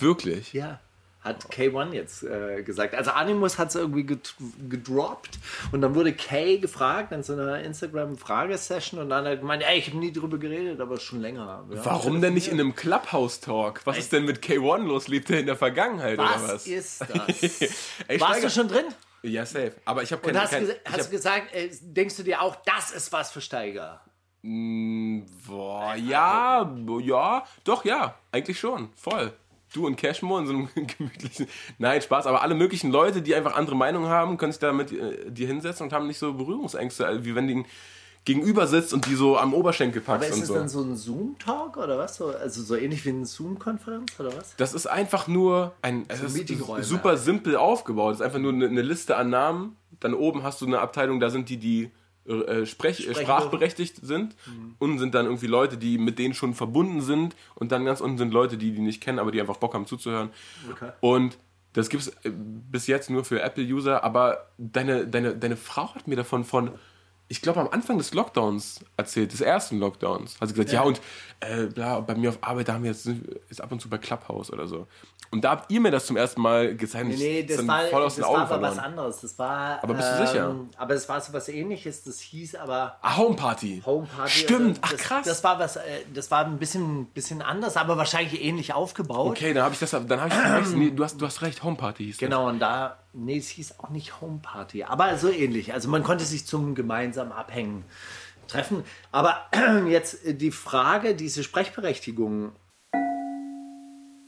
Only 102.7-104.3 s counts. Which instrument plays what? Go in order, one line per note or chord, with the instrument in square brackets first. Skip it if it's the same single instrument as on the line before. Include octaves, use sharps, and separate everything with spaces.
[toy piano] C#4 F5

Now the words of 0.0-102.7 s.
Wirklich? Ja. Hat K1 jetzt äh, gesagt. Also Animus hat es irgendwie ged gedroppt und dann wurde Kay gefragt in so einer Instagram-Fragesession und dann hat er gemeint, ey, ich habe nie drüber geredet, aber schon länger. Ja. Warum denn nicht in einem Clubhouse-Talk? Was ist denn mit K1 los? Lebt er in der Vergangenheit Was, oder was? ist das? Ey, Warst du schon drin? Ja, safe. Aber ich habe Und keine... hast, kein, ich hast hab, du gesagt, äh, denkst du dir auch, das ist was für Steiger? boah, ja, ja, doch, ja. Eigentlich schon. Voll. Du und Cashmo in so einem gemütlichen... Nein, Spaß. Aber alle möglichen Leute, die einfach andere Meinungen haben, können sich da mit äh, dir hinsetzen und haben nicht so Berührungsängste, also wie wenn die gegenüber sitzt und die so am Oberschenkel Aber packst ist und es so. dann so ein Zoom-Talk oder was? So, also so ähnlich wie eine Zoom-Konferenz oder was? Das ist einfach nur ein Meetingräume. super simpel aufgebaut. Es ist einfach nur eine, eine Liste an Namen. Dann oben hast du eine Abteilung, da sind die, die äh, Sprech, äh, sprachberechtigt sind. Unten sind dann irgendwie Leute, die mit denen schon verbunden sind. Und dann ganz unten sind Leute, die die nicht kennen, aber die einfach Bock haben zuzuhören. Okay. Und das gibt's äh, bis jetzt nur für Apple-User. Aber deine, deine, deine Frau hat mir davon von ich glaube, am Anfang des Lockdowns erzählt, des ersten Lockdowns. Hat sie gesagt, ja, Ja. und äh, bla, bei mir auf Arbeit, da haben wir jetzt ist ab und zu bei Clubhouse oder so. Und da habt ihr mir das zum ersten Mal gezeigt. Nee, nee, das dann war, voll aus das den Augen war aber was verloren. anderes. Das war, Aber bist du sicher? Aber es war so was ähnliches. Das hieß aber Ah, Homeparty. Homeparty. Stimmt, Also ach das, krass. Das war was, äh, das war ein bisschen, bisschen anders, aber wahrscheinlich ähnlich aufgebaut. okay, dann habe ich das, dann habe ich nee, du hast, du hast recht, Homeparty hieß das. Genau, und da, nee, es hieß auch nicht Homeparty, aber so ähnlich. Also man konnte sich zum gemeinsamen Abhängen treffen. Aber jetzt äh, die Frage, diese Sprechberechtigung,